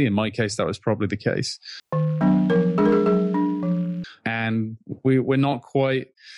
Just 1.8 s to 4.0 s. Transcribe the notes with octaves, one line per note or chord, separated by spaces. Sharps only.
D#3
F#3 B3 D4
F3 A#4
G#3 D4 G#4
A#4
G#4
F#3 G#4
D4
F3